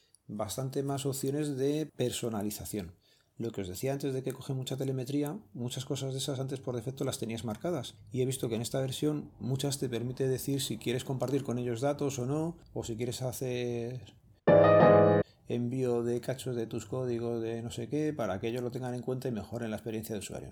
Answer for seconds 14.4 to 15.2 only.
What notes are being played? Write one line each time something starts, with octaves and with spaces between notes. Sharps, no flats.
G#2 E3 G#3 D5
D#5
G#2 E3 G#3 D#5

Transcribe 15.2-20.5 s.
envío de cachos de tus códigos de no sé qué, para que ellos lo tengan en cuenta y mejoren la experiencia de usuario.